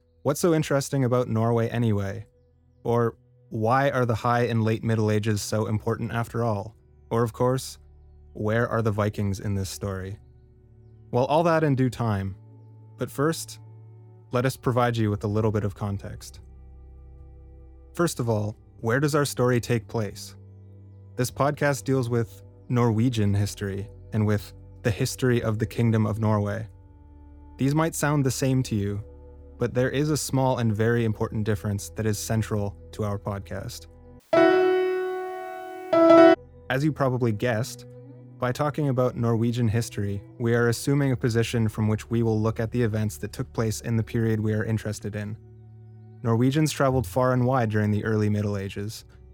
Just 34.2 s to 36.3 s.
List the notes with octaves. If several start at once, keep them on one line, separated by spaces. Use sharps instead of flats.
E4
F#4
E4
E4
F#4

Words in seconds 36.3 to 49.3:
As you probably guessed, by talking about Norwegian history, we are assuming a position from which we will look at the events that took place in the period we are interested in. Norwegians traveled far and wide during the early Middle Ages,